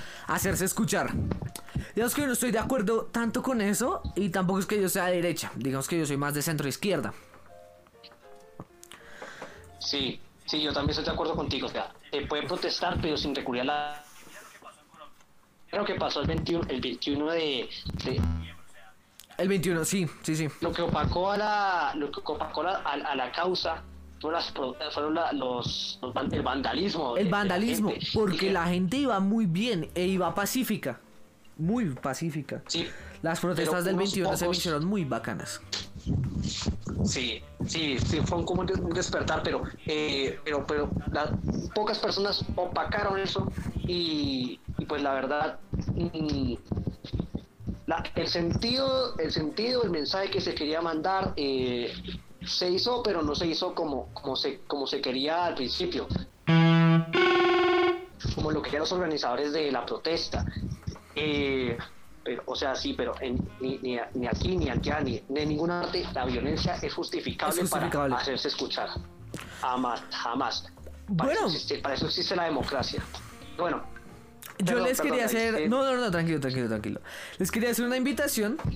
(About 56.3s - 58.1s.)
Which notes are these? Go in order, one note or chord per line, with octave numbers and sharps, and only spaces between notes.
E3
F4 F#4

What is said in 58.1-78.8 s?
como lo querían los organizadores de la protesta. Eh, pero, o sea, sí, pero en- ni, ni, ni aquí, ni allá, ni, en ninguna parte la violencia es justificable, Es justificable. para hacerse escuchar. Jamás, jamás. Para, Bueno. eso existe, para eso existe la democracia. Bueno, Yo Perdón, les quería perdón, hacer... No, no, no, tranquilo, tranquilo, tranquilo. Les quería hacer una invitación.